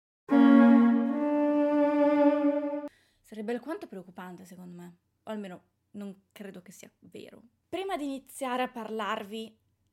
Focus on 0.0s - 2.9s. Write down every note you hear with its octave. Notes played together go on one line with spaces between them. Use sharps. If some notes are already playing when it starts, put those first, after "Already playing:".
A#3 C#4
D4